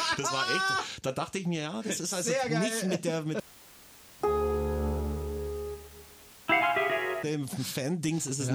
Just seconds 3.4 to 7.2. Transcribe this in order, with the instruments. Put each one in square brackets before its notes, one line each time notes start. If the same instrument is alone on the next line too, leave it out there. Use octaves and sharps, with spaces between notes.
[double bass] D2 [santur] G#4
[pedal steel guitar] E4 G4 F5 F#5
F5 G#5 C6 F6
G4 G#4 E5
F#4 G#4 A#4 C#5 E5